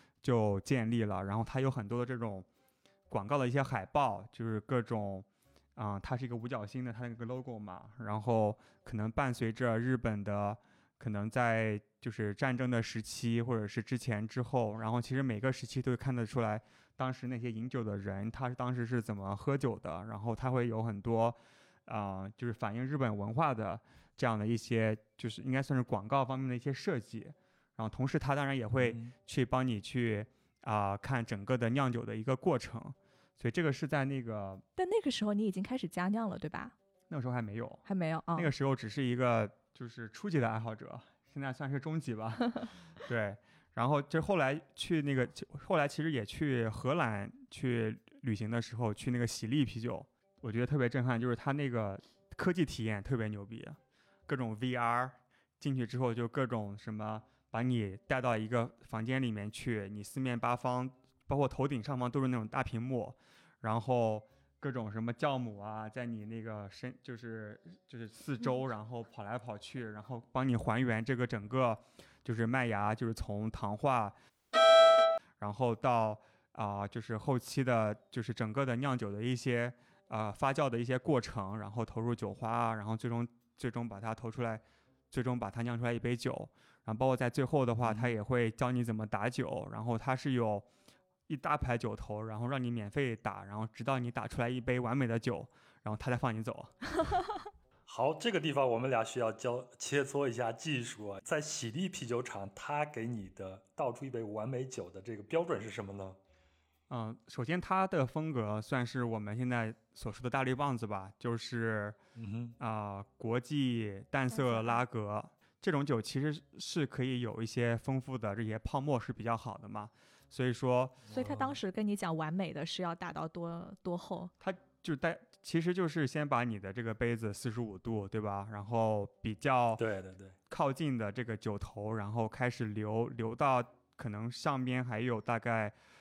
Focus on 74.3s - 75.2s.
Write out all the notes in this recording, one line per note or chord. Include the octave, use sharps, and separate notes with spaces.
E5 G5